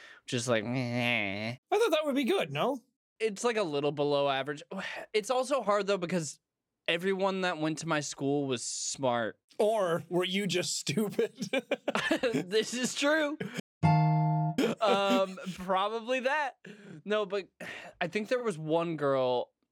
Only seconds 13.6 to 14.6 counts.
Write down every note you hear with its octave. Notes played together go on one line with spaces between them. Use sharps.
D#3 F5 A5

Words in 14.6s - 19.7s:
Um, probably that. No, but I think there was one girl